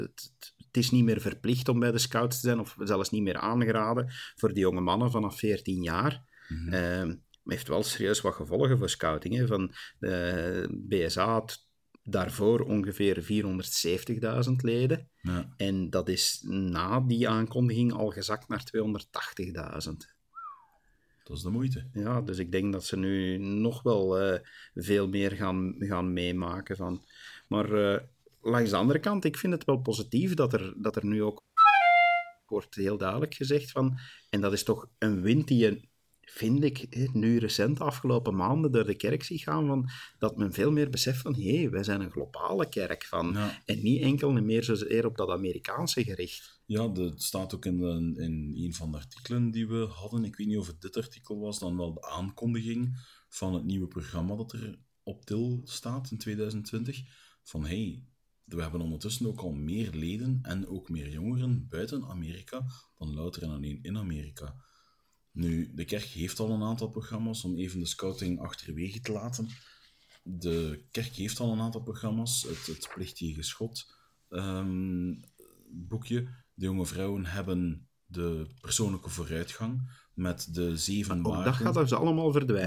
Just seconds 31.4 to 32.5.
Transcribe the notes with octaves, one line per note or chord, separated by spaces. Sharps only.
E6
G#5
G5
F5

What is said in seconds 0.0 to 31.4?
Het, is niet meer verplicht om bij de scouts te zijn, of zelfs niet meer aangeraden voor die jonge mannen vanaf 14 jaar. Maar heeft wel serieus wat gevolgen voor scouting. Hè. Van de BSA had daarvoor ongeveer 470.000 leden. Ja. En dat is na die aankondiging al gezakt naar 280.000. Dat is de moeite. Ja, dus ik denk dat ze nu nog wel eh, veel meer gaan, gaan meemaken. Van. Maar eh, langs de andere kant, ik vind het wel positief dat er, dat er nu ook